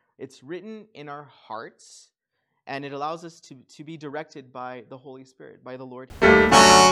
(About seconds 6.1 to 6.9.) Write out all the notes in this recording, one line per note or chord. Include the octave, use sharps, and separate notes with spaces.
D#2 G3 A3
G2 D3 F#3 A3 C#4